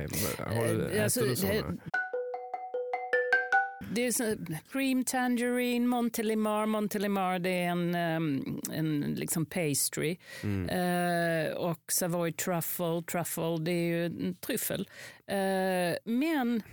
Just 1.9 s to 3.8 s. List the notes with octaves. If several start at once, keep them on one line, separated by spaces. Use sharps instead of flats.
F#5 F#6
B4
F#5
F#5
B4
F#5
B4 A6
F#5 G6
G5 F#6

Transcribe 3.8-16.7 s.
det är så, cream tangerine, Montelimar. Montelimar det är en, um, en liksom pastry. Mm. Eh, och Savoy truffle, truffle det är ju en tryffel. Eh, men,